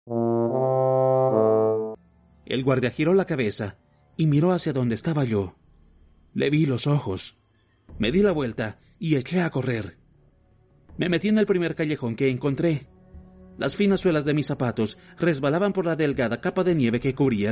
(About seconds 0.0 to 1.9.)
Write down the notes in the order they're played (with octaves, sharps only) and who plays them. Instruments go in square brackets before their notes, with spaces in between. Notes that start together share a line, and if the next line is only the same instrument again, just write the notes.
[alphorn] A#2
C3
A2